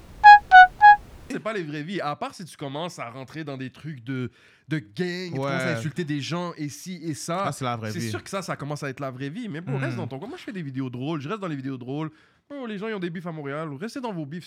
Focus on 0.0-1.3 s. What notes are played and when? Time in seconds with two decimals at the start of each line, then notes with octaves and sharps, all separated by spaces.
0.25 G#5
0.53 F#5
0.83 G#5